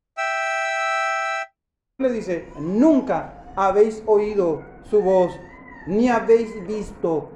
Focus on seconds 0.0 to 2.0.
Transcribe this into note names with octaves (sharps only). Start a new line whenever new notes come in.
E5 G5 E6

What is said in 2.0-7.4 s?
le dice, nunca habéis oído su voz, ni habéis visto